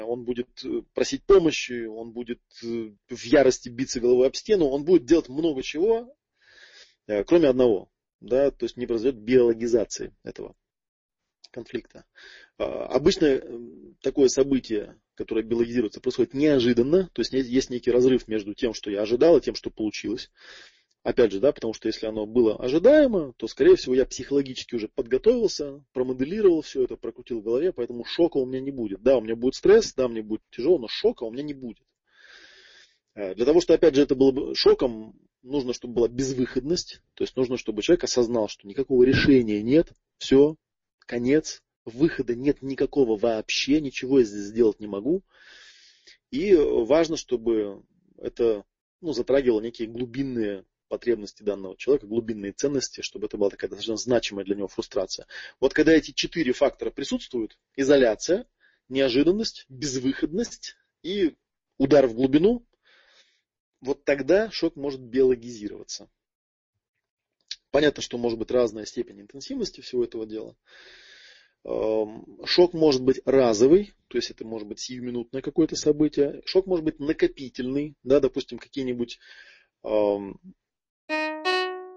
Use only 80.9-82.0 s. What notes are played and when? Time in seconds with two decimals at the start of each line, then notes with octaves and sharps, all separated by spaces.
81.10 D#4
81.45 F#4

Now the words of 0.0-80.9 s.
он будет э, просить помощи, он будет в ярости биться головой об стену, он будет делать много чего, кроме одного. Да, то есть не произойдет биологизации этого конфликта. А, обычно такое событие, которое биологизируется, происходит неожиданно, то есть есть некий разрыв между тем, что я ожидал, и тем, что получилось. Опять же, да, потому что если оно было ожидаемо, то, скорее всего, я психологически уже подготовился, промоделировал все это, прокрутил в голове, поэтому шока у меня не будет. Да, у меня будет стресс, да, мне будет тяжело, но шока у меня не будет. Э, для того, чтобы, опять же, это было бы шоком, нужно, чтобы была безвыходность, то есть нужно, чтобы человек осознал, что никакого решения нет, все, конец, выхода нет никакого вообще, ничего я здесь сделать не могу. И важно, чтобы это ну, затрагивало некие глубинные потребности данного человека, глубинные ценности, чтобы это была такая достаточно значимая для него фрустрация. Вот когда эти четыре фактора присутствуют, изоляция, неожиданность, безвыходность и удар в глубину, вот тогда шок может биологизироваться. Понятно, что может быть разная степень интенсивности всего этого дела. Эм, шок может быть разовый, то есть это может быть сиюминутное какое-то событие. Шок может быть накопительный, да, допустим, какие-нибудь эм,